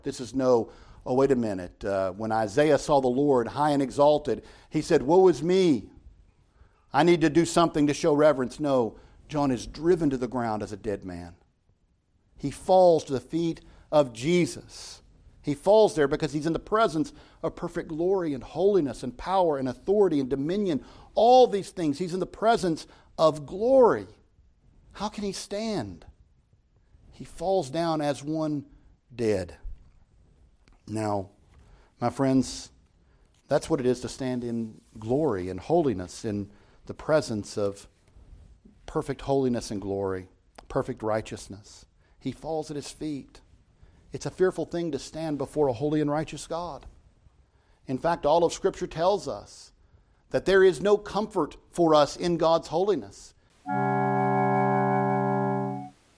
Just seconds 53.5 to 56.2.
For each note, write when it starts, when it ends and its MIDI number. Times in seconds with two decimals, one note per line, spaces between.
53.67 55.87 48
53.67 55.87 55
53.67 55.87 61
53.67 55.87 78